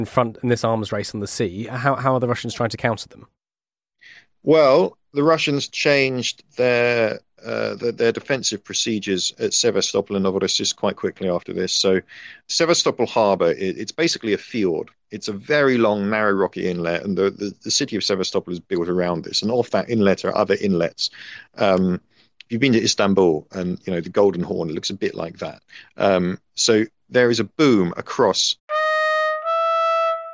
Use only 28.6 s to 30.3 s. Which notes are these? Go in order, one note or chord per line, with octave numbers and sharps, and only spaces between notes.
D#5
E5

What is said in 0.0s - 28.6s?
in front in this arms race on the sea. How how are the Russians trying to counter them? Well, the Russians changed their uh, the, their defensive procedures at Sevastopol and Novorossiysk quite quickly after this. So, Sevastopol harbor, it, it's basically a fjord. It's a very long, narrow, rocky inlet, and the, the, the, city of Sevastopol is built around this. And off that inlet are other inlets. Um, if you've been to Istanbul and you know the Golden Horn, it looks a bit like that. Um, so there is a boom across